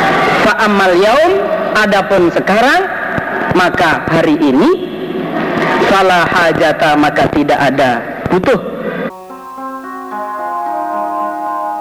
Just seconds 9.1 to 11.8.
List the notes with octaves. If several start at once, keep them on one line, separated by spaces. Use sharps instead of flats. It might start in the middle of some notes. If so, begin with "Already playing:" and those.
Already playing: F#3
C4
C4
F#4
G#3
F3
D#4
G#3
G#3
D#4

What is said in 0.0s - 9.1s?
Amal yaum adapun sekarang maka hari ini salah hajata maka tidak ada butuh